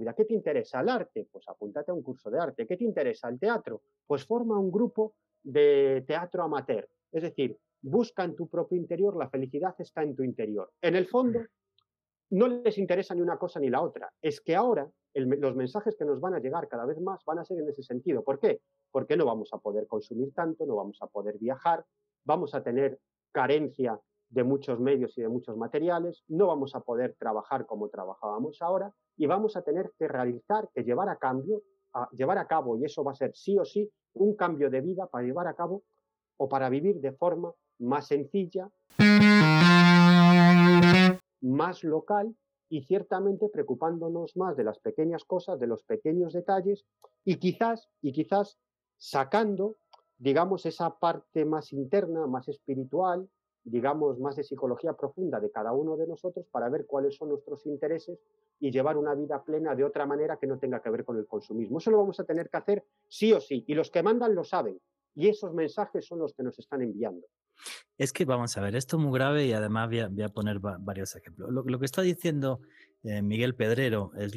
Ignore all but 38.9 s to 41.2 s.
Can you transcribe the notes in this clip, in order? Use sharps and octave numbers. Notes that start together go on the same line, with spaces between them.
G#3
G#3
D#3
F3
F3
F#3